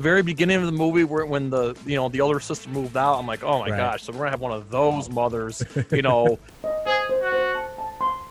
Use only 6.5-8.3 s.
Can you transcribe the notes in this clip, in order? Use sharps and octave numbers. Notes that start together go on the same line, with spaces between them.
D#5
G#4 C5
C5
F#4
C5
A5
A5
C6